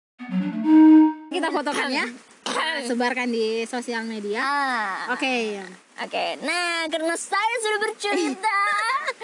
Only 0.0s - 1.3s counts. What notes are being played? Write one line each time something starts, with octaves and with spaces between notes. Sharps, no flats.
B3
F#3
D4
A3
D#4